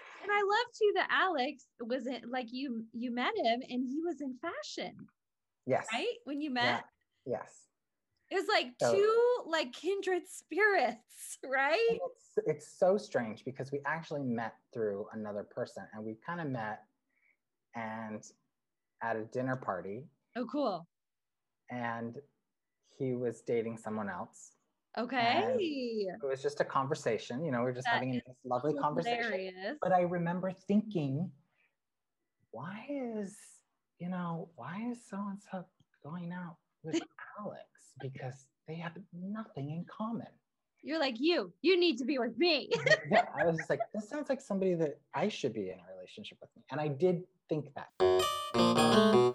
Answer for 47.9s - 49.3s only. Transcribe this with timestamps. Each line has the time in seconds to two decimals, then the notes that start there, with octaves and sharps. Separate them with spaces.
48.00 F#2
48.20 D5 D#5
48.55 A#2 F3
48.76 A#1 D#3 G#5
48.92 G#3 A3
49.13 B2